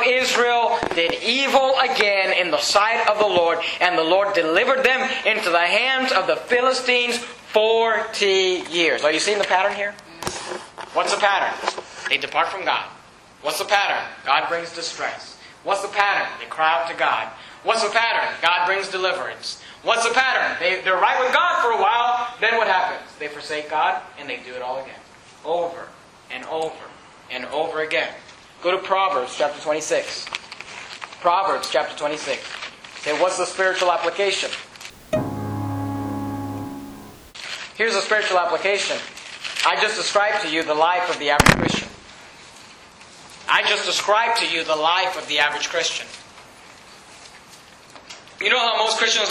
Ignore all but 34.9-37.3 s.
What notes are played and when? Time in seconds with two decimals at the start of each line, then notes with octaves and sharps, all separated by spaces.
35.13 G#1 C#2 G#2 C#4 D#5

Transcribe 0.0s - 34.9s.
Israel did evil again in the sight of the Lord, and the Lord delivered them into the hands of the Philistines 40 years. Are you seeing the pattern here? What's the pattern? They depart from God. What's the pattern? God brings distress. What's the pattern? They cry out to God. What's the pattern? God brings deliverance. What's the pattern? They, they're right with God for a while, then what happens? They forsake God and they do it all again. Over and over and over again. Go to Proverbs chapter 26. Proverbs chapter 26. Say, what's the spiritual application?